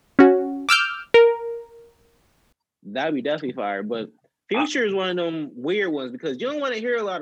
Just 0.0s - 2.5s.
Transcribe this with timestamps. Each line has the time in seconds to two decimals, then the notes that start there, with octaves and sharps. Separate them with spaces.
0.19 C#4 F#4
0.69 D6 E6 F6 G6
1.14 A#4